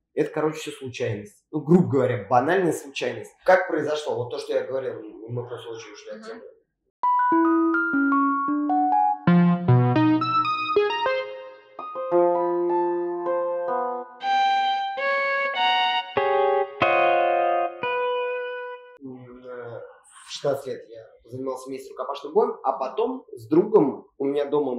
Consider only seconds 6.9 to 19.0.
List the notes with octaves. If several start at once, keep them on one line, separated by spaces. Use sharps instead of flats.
B5
F#6
E4
D#6
F6
C#4
C#6
D4
F#5
G#5
F3
B2
D#4
E6
D#6
G#4
A#5
C5
D#6
C5
F3
B5
A5
C5
B3
G5
C#5
F#5 A#5
G4 G#4 C#5
F4 C5 C#5 D#5 F#5
B4